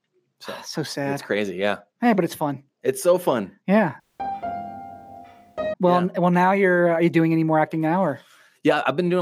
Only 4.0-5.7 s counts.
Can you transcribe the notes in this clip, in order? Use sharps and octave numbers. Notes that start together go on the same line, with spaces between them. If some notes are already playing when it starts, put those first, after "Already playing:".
G5
F5
D#5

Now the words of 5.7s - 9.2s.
Well, yeah. well, now you're, are you doing any more acting now or? Yeah, I've been doing